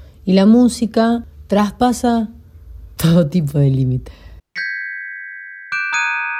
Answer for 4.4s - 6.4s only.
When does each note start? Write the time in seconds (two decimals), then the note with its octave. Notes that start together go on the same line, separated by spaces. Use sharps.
4.56 G6 G#6 A#6 B6 C#7
5.72 D6 F#6 G6 D7 E7
5.92 A#5 D#6 F#6 G#6 C#7 D#7